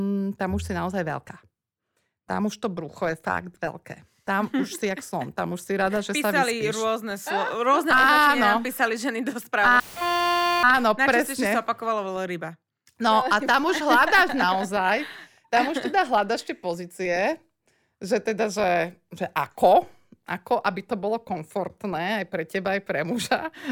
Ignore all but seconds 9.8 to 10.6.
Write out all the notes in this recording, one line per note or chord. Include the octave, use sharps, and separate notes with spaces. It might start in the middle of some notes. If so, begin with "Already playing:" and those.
F4